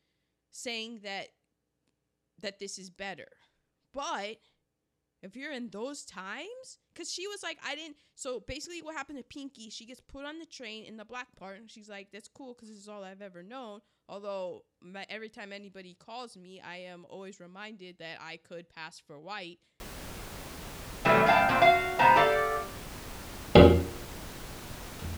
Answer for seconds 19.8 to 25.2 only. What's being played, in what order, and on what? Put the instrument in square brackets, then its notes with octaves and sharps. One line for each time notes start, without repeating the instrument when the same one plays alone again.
[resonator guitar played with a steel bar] C3 E3 F#3 G3 A3 B3
F#2 A2 F5 G5 A5
A#2 C4
F#4 F5
C3 G#3 B3 C5 A5 A#5
G4 A4 D5 F5
[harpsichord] F#2 A#2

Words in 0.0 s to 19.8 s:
saying that that this is better. But if you're in those times, because she was like, I didn't. So basically, what happened to Pinky? She gets put on the train in the black part, and she's like, "That's cool, because this is all I've ever known." Although my, every time anybody calls me, I am always reminded that I could pass for white.